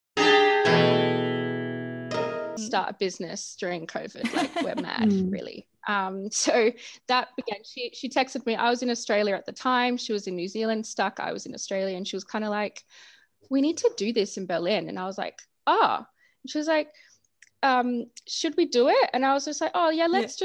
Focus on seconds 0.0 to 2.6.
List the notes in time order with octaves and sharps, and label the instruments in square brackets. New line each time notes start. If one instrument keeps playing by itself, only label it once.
[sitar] D4 G4 G#4 [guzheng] A#5
[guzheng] B2 A3 G#5 [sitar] E3
[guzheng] A#4 D#5